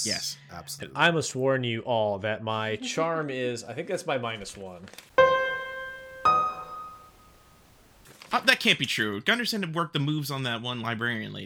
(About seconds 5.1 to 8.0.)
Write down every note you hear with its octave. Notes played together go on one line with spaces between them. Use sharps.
C5
D#6